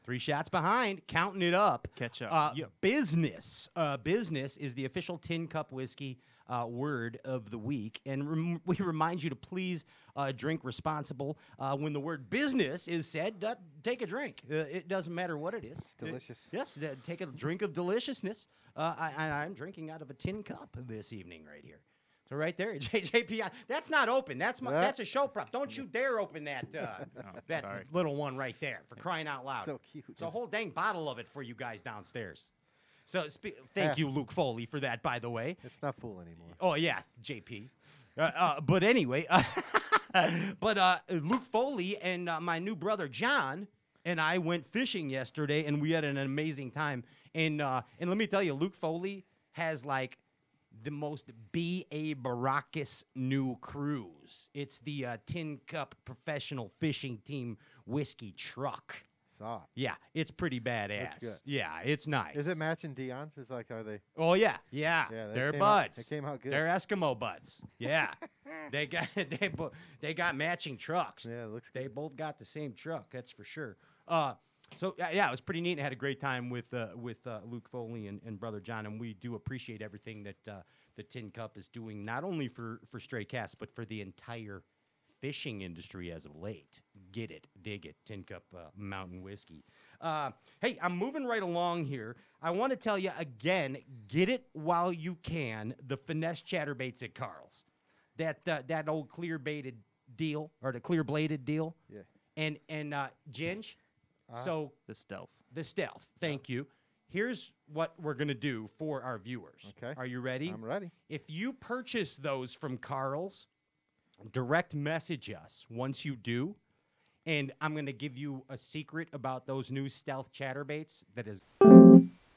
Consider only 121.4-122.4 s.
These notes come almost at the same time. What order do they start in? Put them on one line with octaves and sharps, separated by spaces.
G4 A3 F#3 C4 F3